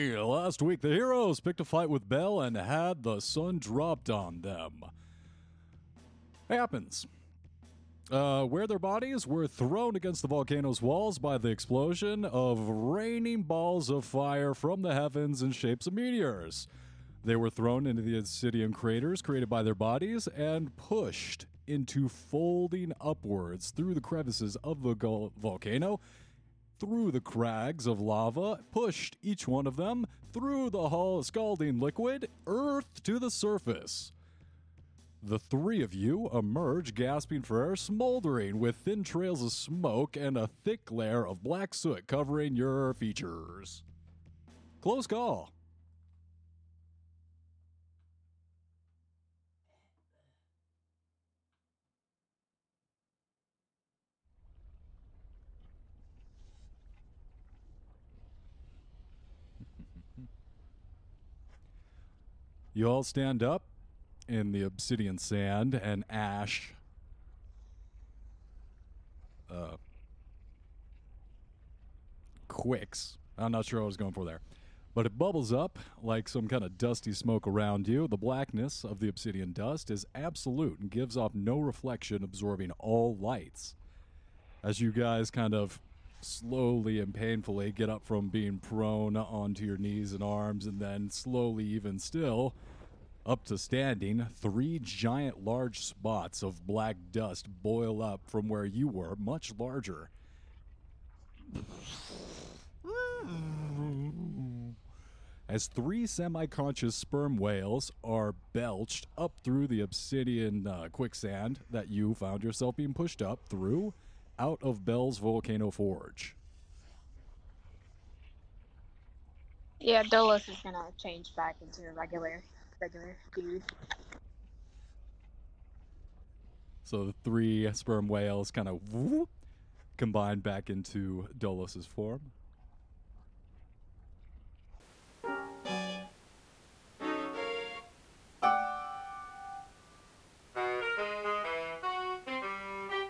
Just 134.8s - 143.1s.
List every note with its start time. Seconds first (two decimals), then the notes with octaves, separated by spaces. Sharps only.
135.24 C#4 G4 A#4
135.65 F#3 B3 D5 G#5
137.00 F#3 C#4 D#4 A4 C#5 D#5
137.33 A#4 C#5 F5
138.42 D5 F#5 G5 D6 E6
140.55 B2
140.81 A#4
140.96 G#3
141.23 G#3
141.44 E3
141.83 F#4
142.27 C4
142.42 G3
142.89 G4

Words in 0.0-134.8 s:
last week, the heroes picked a fight with Bel and had the sun dropped on them. Happens. Uh, where their bodies were thrown against the volcano's walls by the explosion of raining balls of fire from the heavens in shapes of meteors. They were thrown into the obsidian craters created by their bodies and pushed into folding upwards through the crevices of the gul- volcano through the crags of lava, pushed each one of them through the hull scalding liquid, earth to the surface. The three of you emerge gasping for air, smoldering with thin trails of smoke and a thick layer of black soot covering your features. Close call. You all stand up in the obsidian sand and ash. Uh, quicks. I'm not sure what I was going for there. But it bubbles up like some kind of dusty smoke around you. The blackness of the obsidian dust is absolute and gives off no reflection, absorbing all lights. As you guys kind of slowly and painfully get up from being prone onto your knees and arms, and then slowly, even still, up to standing, three giant large spots of black dust boil up from where you were, much larger. As three semi conscious sperm whales are belched up through the obsidian uh, quicksand that you found yourself being pushed up through out of Bel's volcano forge. Yeah, Dolos is gonna change back into a regular, regular dude. So the three sperm whales kind of combine back into Dolos's form.